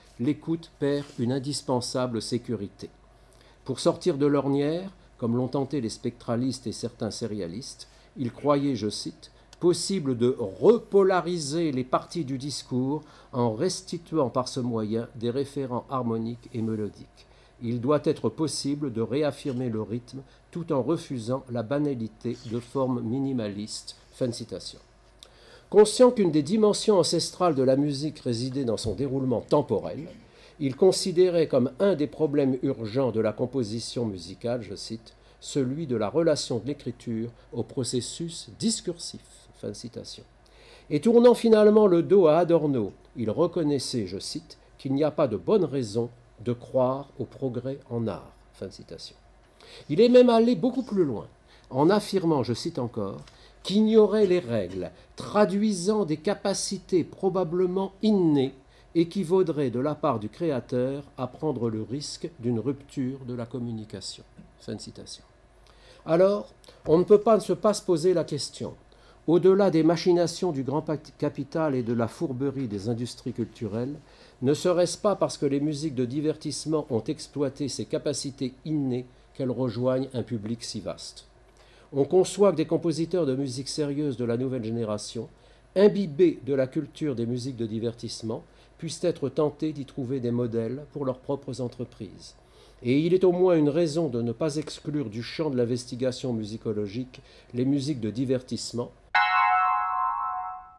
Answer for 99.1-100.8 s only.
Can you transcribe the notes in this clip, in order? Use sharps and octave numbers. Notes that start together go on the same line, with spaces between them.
F#5 G#5 A#5 C6 C#6 E6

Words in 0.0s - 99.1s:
l'écoute perd une indispensable sécurité. Pour sortir de l'ornière, comme l'ont tenté les spectralistes et certains sérialistes, il croyait, je cite, possible de repolariser les parties du discours en restituant par ce moyen des référents harmoniques et mélodiques. Il doit être possible de réaffirmer le rythme tout en refusant la banalité de formes minimalistes. Fin de citation. Conscient qu'une des dimensions ancestrales de la musique résidait dans son déroulement temporel, il considérait comme un des problèmes urgents de la composition musicale, je cite, celui de la relation de l'écriture au processus discursif. Et tournant finalement le dos à Adorno, il reconnaissait, je cite, qu'il n'y a pas de bonne raison de croire au progrès en art. Il est même allé beaucoup plus loin, en affirmant, je cite encore, qu'ignorer les règles traduisant des capacités probablement innées équivaudrait de la part du créateur à prendre le risque d'une rupture de la communication. Alors, on ne peut pas ne pas se poser la question. Au-delà des machinations du grand capital et de la fourberie des industries culturelles, ne serait-ce pas parce que les musiques de divertissement ont exploité ces capacités innées qu'elle rejoigne un public si vaste? On conçoit que des compositeurs de musique sérieuse de la nouvelle génération, imbibés de la culture des musiques de divertissement, puissent être tentés d'y trouver des modèles pour leurs propres entreprises. Et il est au moins une raison de ne pas exclure du champ de l'investigation musicologique les musiques de divertissement,